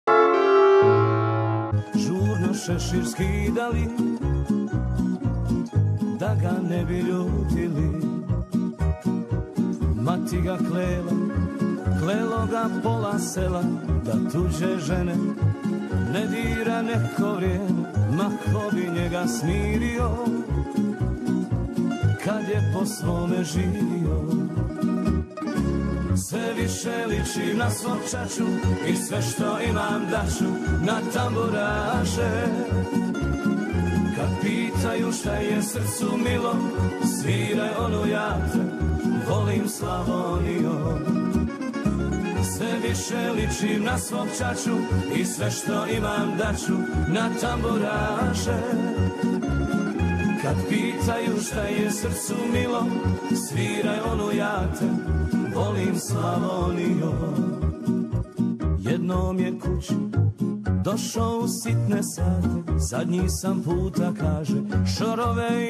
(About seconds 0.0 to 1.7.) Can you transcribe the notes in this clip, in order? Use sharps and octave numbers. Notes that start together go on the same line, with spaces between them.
C#4 F4 A4 E5
G4
A2